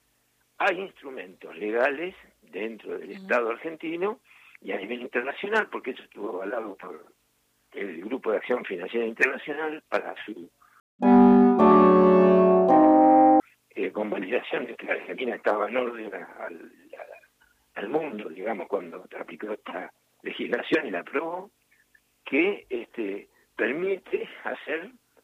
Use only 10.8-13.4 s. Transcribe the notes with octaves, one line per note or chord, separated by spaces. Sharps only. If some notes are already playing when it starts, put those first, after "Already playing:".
G3 B3 G#5
C#3 F#3 A3 D4 F#4 D6
C4 D#4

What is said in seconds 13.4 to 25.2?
eh, convalidación de que la Argentina estaba en orden al, mundo, digamos, cuando aplicó esta legislación y la aprobó, que este, permite hacer